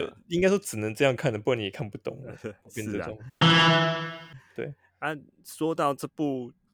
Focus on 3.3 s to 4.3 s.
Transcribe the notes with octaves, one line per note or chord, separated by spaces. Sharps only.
E3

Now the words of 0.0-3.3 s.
应该说只能这样看的，不然你也看不懂了。是啊，